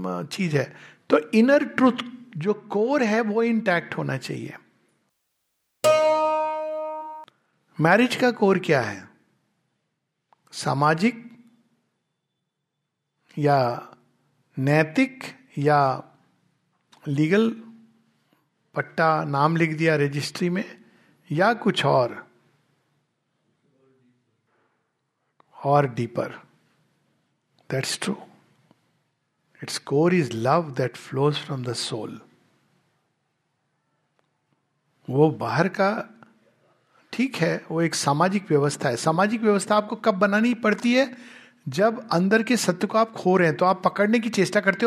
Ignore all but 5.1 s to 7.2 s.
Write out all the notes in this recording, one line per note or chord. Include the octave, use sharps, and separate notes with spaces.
D#4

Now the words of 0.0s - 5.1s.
चीज़ है। तो इनर ट्रुथ जो कोर है, वो इंटैक्ट होना चाहिए।